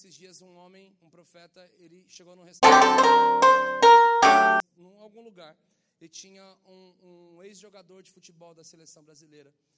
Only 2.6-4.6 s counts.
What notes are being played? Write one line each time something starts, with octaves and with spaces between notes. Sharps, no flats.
D3 F#3 A3 C4 A4
G4
A4
C5
A#4
C5
A#4
F#3 A3 D4 G4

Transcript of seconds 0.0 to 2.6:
Esses dias um homem, um profeta, ele chegou num,